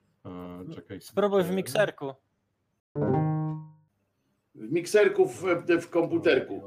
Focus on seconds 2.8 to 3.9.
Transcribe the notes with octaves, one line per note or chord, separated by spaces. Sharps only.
D3
G#2
C3
D#3